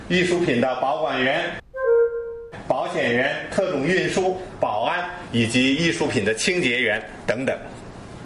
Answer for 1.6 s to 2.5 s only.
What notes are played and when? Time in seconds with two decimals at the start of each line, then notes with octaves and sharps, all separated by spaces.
1.74 C5
1.85 A#4